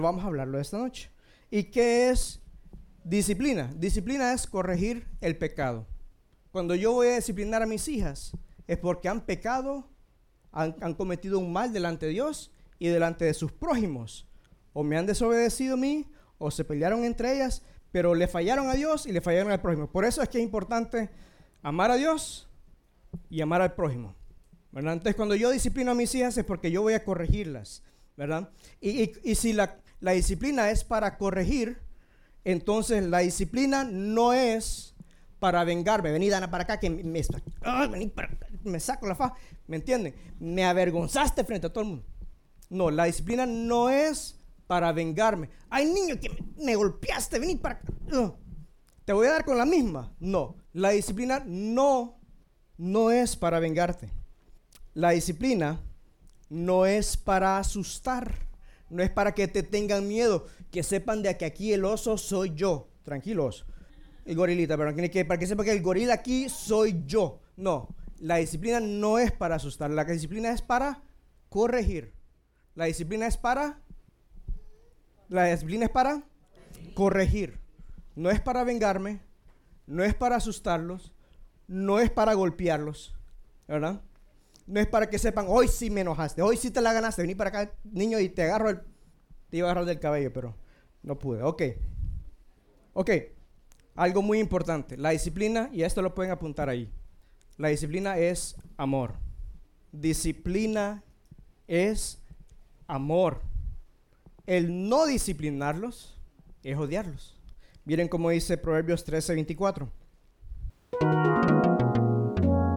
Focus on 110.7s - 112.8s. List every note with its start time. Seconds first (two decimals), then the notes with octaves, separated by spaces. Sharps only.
110.93 B4
111.01 D#3 F#4 A#4
111.12 F#4 A#4
111.25 F4 G#4
111.36 A#3 C#4
111.43 F3
111.48 D#3 G#3 B3
111.64 F3
111.80 B2
111.95 A#2
112.37 F#2
112.42 F2 A#3 C#4